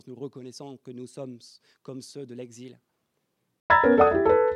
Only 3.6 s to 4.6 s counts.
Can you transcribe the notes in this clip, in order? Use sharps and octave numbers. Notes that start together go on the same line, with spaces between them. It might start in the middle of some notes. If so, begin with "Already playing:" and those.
A#5 B5 E6 G#6 A6
B3 C#4 A#4
A4 D5 F#5 D#6
E4 G4
A4 B4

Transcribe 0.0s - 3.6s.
Nous reconnaissons que nous sommes comme ceux de l'exil,